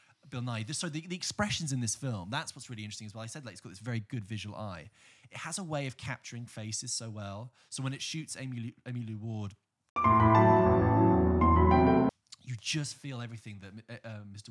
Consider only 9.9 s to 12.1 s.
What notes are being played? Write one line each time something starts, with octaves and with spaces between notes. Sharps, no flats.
D6
A2 C6
A2 B5
F#3 A5
F#3
A1
A1
F#3
E2
E2
E1 C6
F#3 B5
C3 G5
A3 G5